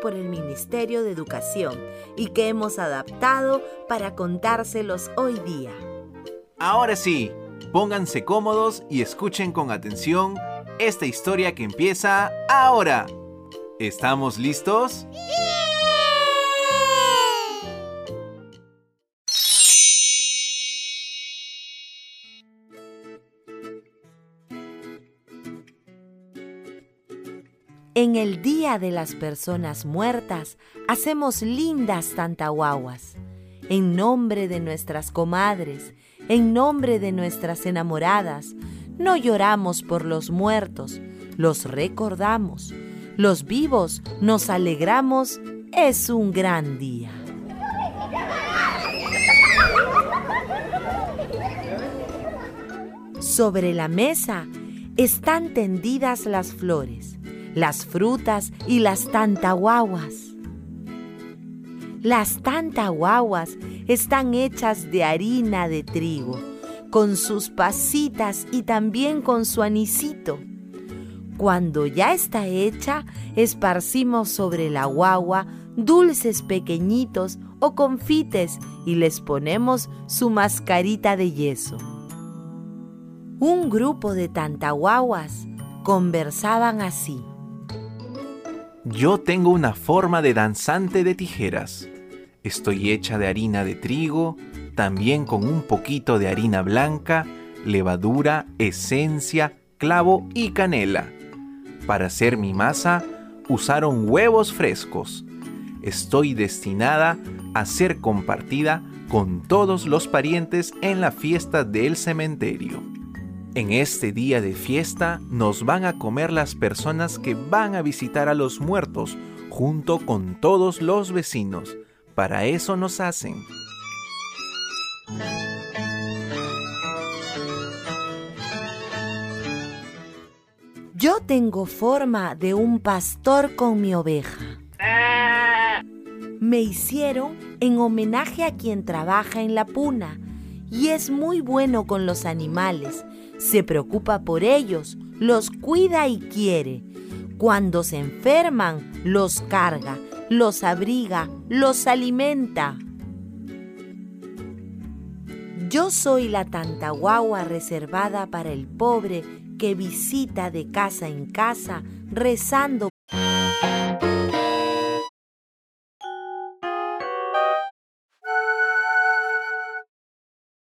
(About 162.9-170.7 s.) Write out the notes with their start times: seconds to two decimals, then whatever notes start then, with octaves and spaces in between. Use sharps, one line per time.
163.13 F#2 F#3 A#4 G6
163.63 F#3 C4 C5 F5 G#5
164.02 F#2 F4 A4 C#5 D#5
164.33 D#4 A#4 D5 F5 B5
166.01 F#4 G5 G#5
166.63 F4 G#4 G5
167.00 F#4 G4 B4 C#5
167.34 D#5 G5
168.24 A4 F#5 F#6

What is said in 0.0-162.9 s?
por el Ministerio de Educación y que hemos adaptado para contárselos hoy día. Ahora sí, pónganse cómodos y escuchen con atención esta historia que empieza ahora. ¿Estamos listos? En el Día de las Personas Muertas hacemos lindas tantahuaguas. En nombre de nuestras comadres, en nombre de nuestras enamoradas, no lloramos por los muertos, los recordamos. Los vivos nos alegramos, es un gran día. Sobre la mesa están tendidas las flores las frutas y las tantahuaguas. Las tantahuaguas están hechas de harina de trigo, con sus pasitas y también con su anisito. Cuando ya está hecha, esparcimos sobre la guagua dulces pequeñitos o confites y les ponemos su mascarita de yeso. Un grupo de tantahuaguas conversaban así. Yo tengo una forma de danzante de tijeras. Estoy hecha de harina de trigo, también con un poquito de harina blanca, levadura, esencia, clavo y canela. Para hacer mi masa usaron huevos frescos. Estoy destinada a ser compartida con todos los parientes en la fiesta del cementerio. En este día de fiesta nos van a comer las personas que van a visitar a los muertos junto con todos los vecinos. Para eso nos hacen. Yo tengo forma de un pastor con mi oveja. Me hicieron en homenaje a quien trabaja en la puna y es muy bueno con los animales se preocupa por ellos, los cuida y quiere. Cuando se enferman, los carga, los abriga, los alimenta. Yo soy la tantahuagua reservada para el pobre que visita de casa en casa rezando